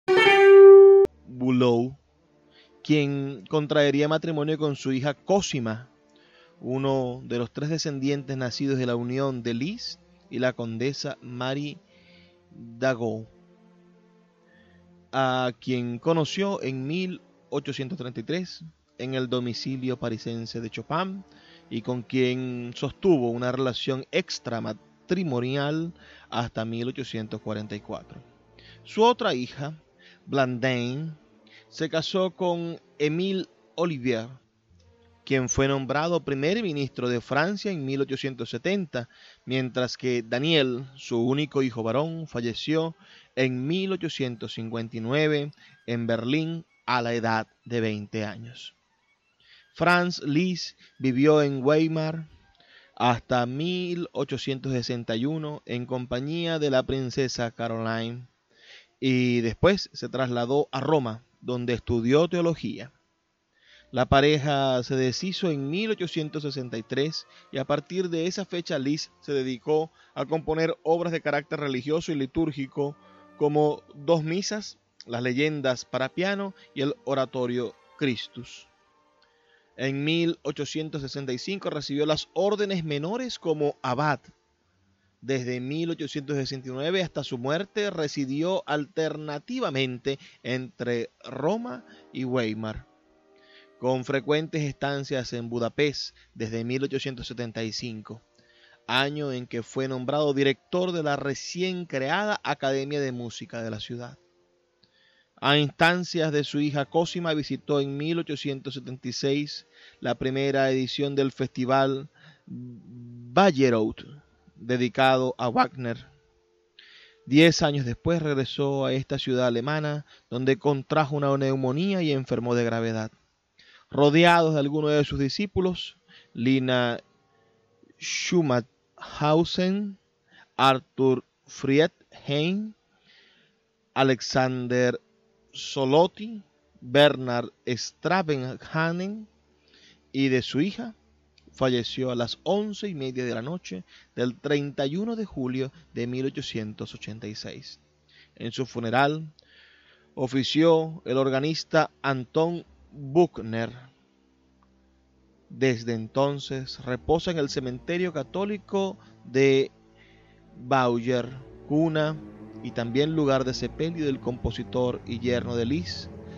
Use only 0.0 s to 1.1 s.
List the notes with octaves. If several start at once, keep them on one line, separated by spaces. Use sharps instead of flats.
F#4
A4
G4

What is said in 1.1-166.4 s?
Bülow, quien contraería matrimonio con su hija Cosima, uno de los tres descendientes nacidos de la unión de Liszt y la condesa Marie Dagot a quien conoció en 1833 en el domicilio parisense de Chopin y con quien sostuvo una relación extramatrimonial hasta 1844. Su otra hija, Blandine, se casó con Émile Olivier, quien fue nombrado primer ministro de Francia en 1870, mientras que Daniel, su único hijo varón, falleció en 1859 en Berlín a la edad de 20 años. Franz Liszt vivió en Weimar hasta 1861 en compañía de la princesa Caroline y después se trasladó a Roma, donde estudió teología. La pareja se deshizo en 1863 y a partir de esa fecha Liszt se dedicó a componer obras de carácter religioso y litúrgico como dos misas, las leyendas para piano y el oratorio Christus. En 1865 recibió las órdenes menores como abad. Desde 1869 hasta su muerte residió alternativamente entre Roma y Weimar con frecuentes estancias en Budapest desde 1875, año en que fue nombrado director de la recién creada Academia de Música de la ciudad. A instancias de su hija Cosima visitó en 1876 la primera edición del festival Bayreuth, dedicado a Wagner. Diez años después regresó a esta ciudad alemana, donde contrajo una neumonía y enfermó de gravedad rodeados de algunos de sus discípulos, Lina Schumathausen, Arthur Friedheim, Alexander Solotti, Bernard Strabenhanen y de su hija, falleció a las once y media de la noche del 31 de julio de 1886. En su funeral ofició el organista Anton Buchner. Desde entonces reposa en el cementerio católico de Bauer, cuna y también lugar de sepelio del compositor y yerno de Lis,